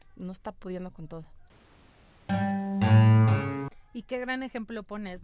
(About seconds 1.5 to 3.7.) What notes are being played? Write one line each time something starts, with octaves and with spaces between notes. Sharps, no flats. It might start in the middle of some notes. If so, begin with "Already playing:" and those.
G3
A2
C#3